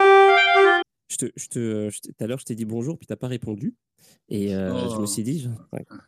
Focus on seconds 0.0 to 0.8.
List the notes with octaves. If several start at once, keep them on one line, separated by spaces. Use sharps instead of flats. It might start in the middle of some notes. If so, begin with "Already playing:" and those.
Already playing: G4
F5
G5
F5
G4
F4